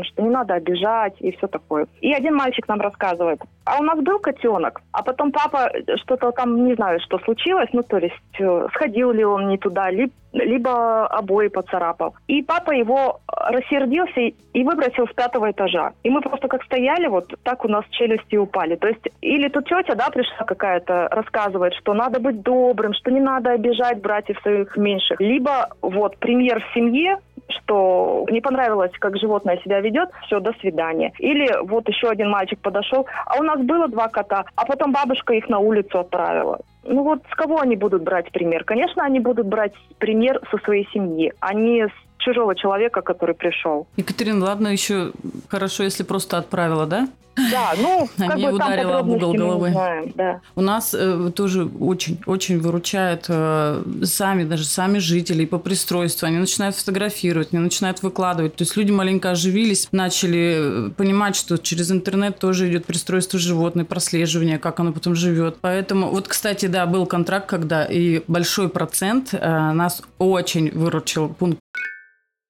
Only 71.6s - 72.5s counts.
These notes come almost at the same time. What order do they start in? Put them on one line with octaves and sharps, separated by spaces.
F#6 C#7 D#7 G6 A6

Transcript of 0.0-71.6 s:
что не надо обижать и все такое. И один мальчик нам рассказывает, а у нас был котенок, а потом папа что-то там, не знаю, что случилось, ну, то есть э, сходил ли он не туда, ли либо обои поцарапал. И папа его рассердился и выбросил с пятого этажа. И мы просто как стояли, вот так у нас челюсти упали. То есть или тут тетя, да, пришла какая-то, рассказывает, что надо быть добрым, что не надо обижать братьев своих меньших. Либо вот премьер в семье, что не понравилось, как животное себя ведет, все, до свидания. Или вот еще один мальчик подошел, а у нас было два кота, а потом бабушка их на улицу отправила. Ну вот с кого они будут брать пример? Конечно, они будут брать пример со своей семьи, а не с чужого человека, который пришел. Екатерина, ладно, еще хорошо, если просто отправила, да? Да, ну, как бы ударила об угол головы. Знаем, да. У нас э, тоже очень-очень выручают э, сами, даже сами жители по пристройству. Они начинают фотографировать, они начинают выкладывать. То есть люди маленько оживились, начали э, понимать, что через интернет тоже идет пристройство животных, прослеживание, как оно потом живет. Поэтому, вот, кстати, да, был контракт, когда и большой процент э, нас очень выручил пункт